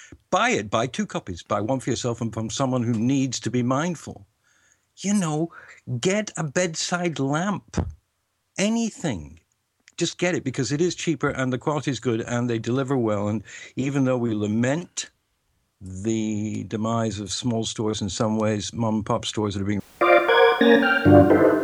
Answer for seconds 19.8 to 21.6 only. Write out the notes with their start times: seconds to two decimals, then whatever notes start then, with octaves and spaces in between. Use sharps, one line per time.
20.01 F4 C5 D5 D#5 F5 D6
20.28 A#4 C5 F#5 D6 G#6
20.61 A#3 C#4 G#5 A#5 A6 A#6
20.83 G5 F6
21.05 G2 D3 D4 F4 F#4
21.30 D#4 E4 G4 A4 B4 C5